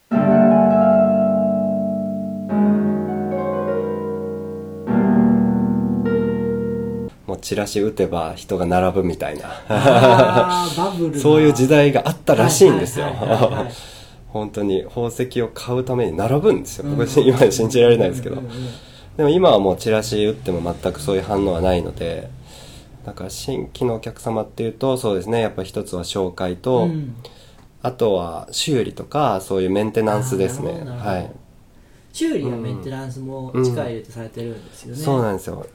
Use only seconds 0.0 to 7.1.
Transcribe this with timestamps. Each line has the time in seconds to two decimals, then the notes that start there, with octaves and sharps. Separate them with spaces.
0.11 G2 D3 G3 A#3 E5
0.31 F#5
0.51 G#5
0.70 E5
0.81 F5
0.93 E5
2.49 F#2 D#3 G#3
3.08 F#5
3.31 C#5
3.38 C5
3.53 B4
3.68 A#4
4.87 E2 B2 G3 A#3
6.05 A#4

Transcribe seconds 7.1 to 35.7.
もうチラシ打てば人が並ぶみたいな。そういう時代があったらしいんですよ。本当に宝石を買うために並ぶんですよ。僕うん今で信じられないですけど。でも今はもうチラシ打っても全くそういう反応はないのでだから新規のお客様っていうとそうですね。やっぱ一つは紹介と、うん。あとは修理とかそういうメンテナンスですね。はい。修理やメンテナンスも力入れてされてるんですよね、そうなんですよ。